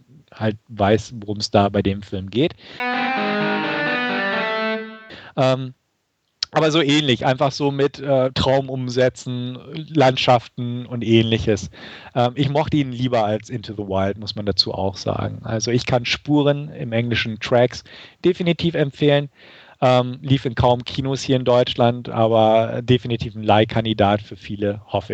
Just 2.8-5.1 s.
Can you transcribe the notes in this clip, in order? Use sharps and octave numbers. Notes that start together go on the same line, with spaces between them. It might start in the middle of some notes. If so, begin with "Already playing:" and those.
Already playing: B3
C4
G#3
D#3
D4
B3
G3
A3